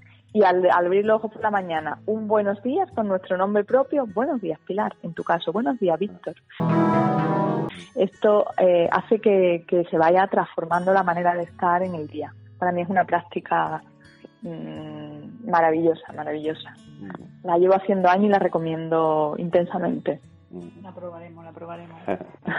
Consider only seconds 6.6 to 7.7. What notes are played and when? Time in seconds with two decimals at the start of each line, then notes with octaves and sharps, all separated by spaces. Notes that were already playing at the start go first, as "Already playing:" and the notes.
Already playing: B2 E3 G3 G#3
6.69 D#3 E4
6.88 B3
6.93 C#3
7.06 G3
7.18 D#3
7.24 B2
7.43 A#3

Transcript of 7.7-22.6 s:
Esto eh, hace que, se vaya transformando la manera de estar en el día. Para mí es una práctica mm, maravillosa, maravillosa. La llevo haciendo años y la recomiendo intensamente. La probaremos, la probaremos.